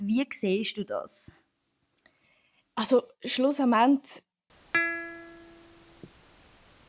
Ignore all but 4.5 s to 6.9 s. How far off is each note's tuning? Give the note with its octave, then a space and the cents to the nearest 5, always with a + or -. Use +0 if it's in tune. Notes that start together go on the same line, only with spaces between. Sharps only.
E4 +30